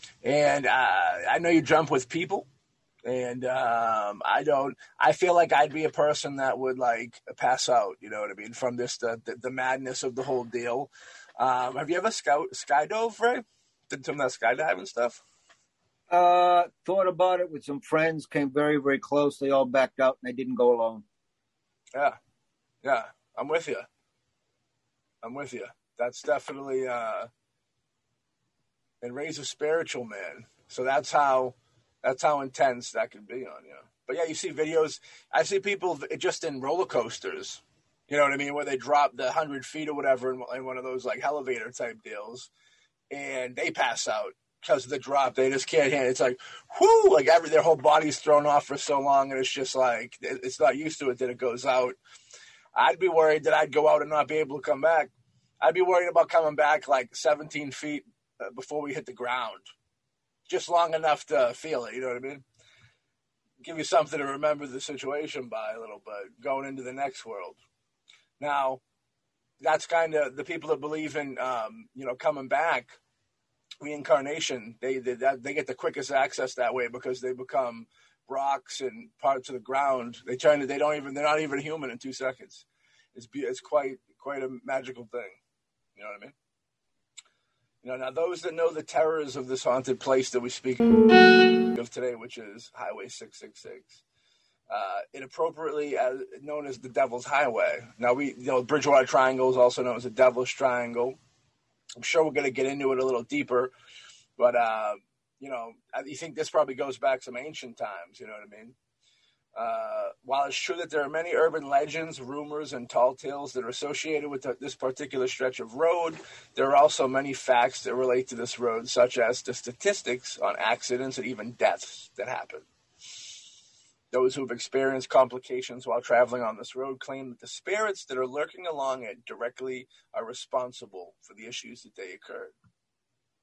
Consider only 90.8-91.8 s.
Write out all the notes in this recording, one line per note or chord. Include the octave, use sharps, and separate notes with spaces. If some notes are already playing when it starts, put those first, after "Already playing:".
Already playing: A#3
A3
F#3 F#4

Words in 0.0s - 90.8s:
And uh, I know you jump with people. And um, I don't. I feel like I'd be a person that would like pass out. You know what I mean? From this the the, the madness of the whole deal. Um, have you ever scout skydove, Ray? Did some of that skydiving stuff? Uh, thought about it with some friends. Came very very close. They all backed out, and I didn't go alone. Yeah, yeah. I'm with you. I'm with you. That's definitely uh, and Ray's a spiritual man. So that's how that's how intense that can be on you. But yeah, you see videos. I see people just in roller coasters. You know what I mean? Where they drop the hundred feet or whatever in, in one of those like elevator type deals, and they pass out because of the drop. They just can't handle. It. It's like whoo, like every their whole body's thrown off for so long, and it's just like it's not used to it that it goes out. I'd be worried that I'd go out and not be able to come back. I'd be worried about coming back like 17 feet uh, before we hit the ground, just long enough to feel it. You know what I mean? Give you something to remember the situation by a little bit going into the next world. Now, that's kind of the people that believe in, um, you know, coming back, reincarnation. They they, they get the quickest access that way because they become rocks and parts of the ground. They turn. They don't even. They're not even human in two seconds. It's it's quite quite a magical thing. You know what I mean? You know, now those that know the terrors of this haunted place that we speak